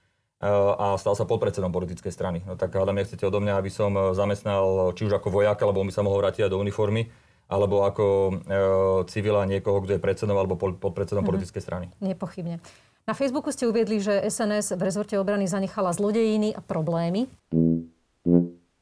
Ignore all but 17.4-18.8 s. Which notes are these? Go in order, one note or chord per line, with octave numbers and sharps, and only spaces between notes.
E2
F2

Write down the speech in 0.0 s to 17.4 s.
e, a stal sa podpredsedom politickej strany. No tak hádam, nechcete odo mňa, aby som zamestnal či už ako vojak, alebo by sa mohol vrátiť do uniformy alebo ako e, civila niekoho, kto je predsedom alebo podpredsedom mm-hmm. politickej strany. Nepochybne. Na Facebooku ste uviedli, že SNS v rezorte obrany zanechala zlodejiny a problémy.